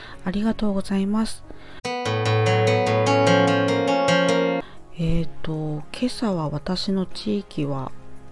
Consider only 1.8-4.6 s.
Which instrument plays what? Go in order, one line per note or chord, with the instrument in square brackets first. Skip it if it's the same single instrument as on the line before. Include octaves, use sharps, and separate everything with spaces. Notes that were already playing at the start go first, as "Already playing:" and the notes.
[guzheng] B3
A2
A2
F#3
B3
A2
C#4
F3
F3
A#3
C#4
F3
A#3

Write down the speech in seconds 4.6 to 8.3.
えっ、ー、と今朝は私の地域は